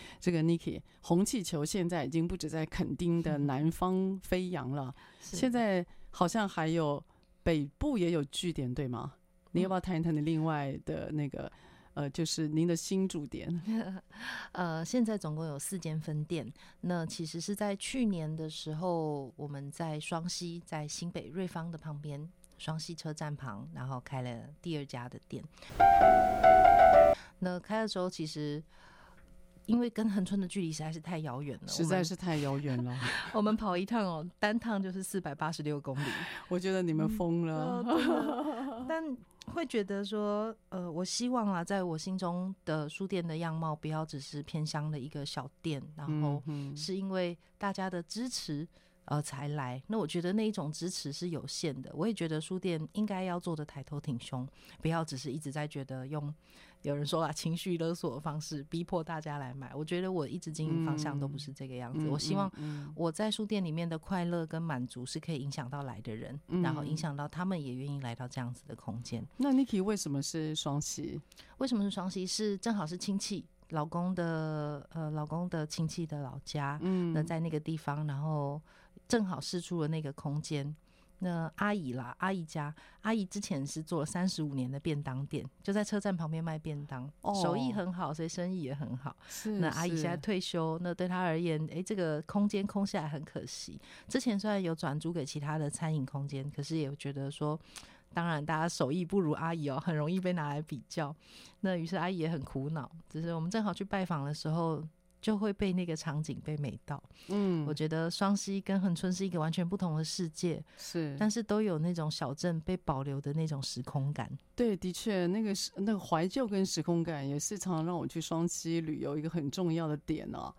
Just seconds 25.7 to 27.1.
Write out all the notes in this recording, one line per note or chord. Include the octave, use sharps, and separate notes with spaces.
F5 G5
E5 F#5
E5 F#5
F5 G5
E5 F#5
D5 E5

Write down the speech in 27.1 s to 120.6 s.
那开的时候，其实因为跟恒春的距离实在是太遥远了，实在是太遥远了。我们跑一趟哦，单趟就是四百八十六公里。我觉得你们疯了。嗯、 但会觉得说，呃，我希望啊，在我心中的书店的样貌，不要只是偏乡的一个小店，然后是因为大家的支持。呃，才来。那我觉得那一种支持是有限的。我也觉得书店应该要做的抬头挺胸，不要只是一直在觉得用有人说啊情绪勒索的方式逼迫大家来买。我觉得我一直经营方向都不是这个样子。嗯、我希望我在书店里面的快乐跟满足是可以影响到来的人，嗯、然后影响到他们也愿意来到这样子的空间。那 Niki 为什么是双溪？为什么是双溪？是正好是亲戚。老公的呃，老公的亲戚的老家，嗯，那在那个地方，然后正好试出了那个空间。那阿姨啦，阿姨家，阿姨之前是做了三十五年的便当店，就在车站旁边卖便当，哦、手艺很好，所以生意也很好。是，那阿姨现在退休，那对她而言，哎、欸，这个空间空下来很可惜。之前虽然有转租给其他的餐饮空间，可是也觉得说。当然，大家手艺不如阿姨哦，很容易被拿来比较。那于是阿姨也很苦恼。只是我们正好去拜访的时候，就会被那个场景被美到。嗯，我觉得双溪跟恒春是一个完全不同的世界，是，但是都有那种小镇被保留的那种时空感。对，的确，那个是那个怀旧跟时空感，也是常常让我去双溪旅游一个很重要的点哦。